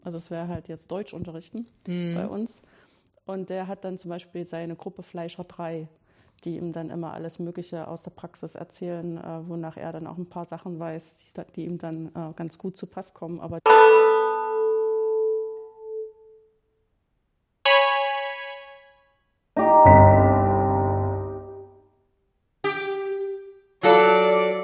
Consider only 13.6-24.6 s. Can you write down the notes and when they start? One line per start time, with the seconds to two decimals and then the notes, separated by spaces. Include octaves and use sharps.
13.66 G3 B3 A4
17.65 C#5 G#5 B5 B6
19.56 D#4 G4
19.85 G1 C2 B6
22.64 G4
23.83 F#3 F4 A4 D5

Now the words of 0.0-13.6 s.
Also es wäre halt jetzt Deutsch unterrichten mhm. bei uns. Und der hat dann zum Beispiel seine Gruppe Fleischer 3 die ihm dann immer alles Mögliche aus der Praxis erzählen, äh, wonach er dann auch ein paar Sachen weiß, die, die ihm dann äh, ganz gut zu Pass kommen, aber